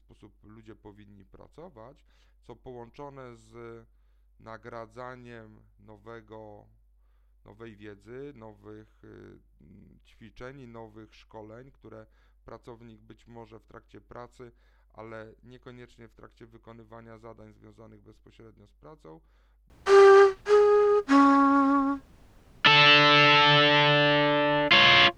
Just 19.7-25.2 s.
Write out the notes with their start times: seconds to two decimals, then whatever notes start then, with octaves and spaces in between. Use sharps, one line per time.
19.88 G4
20.48 G#4
21.08 C#4
22.66 D4 A4
24.72 F4 C#5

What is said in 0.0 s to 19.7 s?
sposób ludzie powinni pracować, co połączone z nagradzaniem nowego nowej wiedzy, nowych y, ćwiczeń, nowych szkoleń, które pracownik być może w trakcie pracy, ale niekoniecznie w trakcie wykonywania zadań związanych bezpośrednio z pracą,